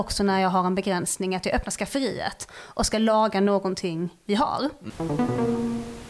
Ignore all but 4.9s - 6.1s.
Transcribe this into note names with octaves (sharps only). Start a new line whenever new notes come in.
E3
D3
B3
B2
A#3